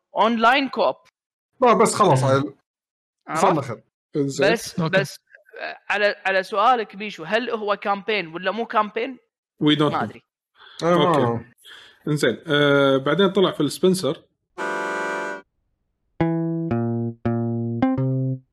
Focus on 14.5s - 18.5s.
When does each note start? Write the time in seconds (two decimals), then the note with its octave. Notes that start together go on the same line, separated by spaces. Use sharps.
14.58 F3 G3 A3 B3 D4 F#4
16.21 E3
16.71 A#2
17.25 A#2
17.82 C4
17.98 C3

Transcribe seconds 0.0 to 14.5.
online co-op لا بس خلاص؟ صار خير بس okay. بس على على سؤالك بيشو هل هو campaign ولا مو campaign؟ we don't ما أدري ما- okay. إنزين آه بعدين طلع في السبنسر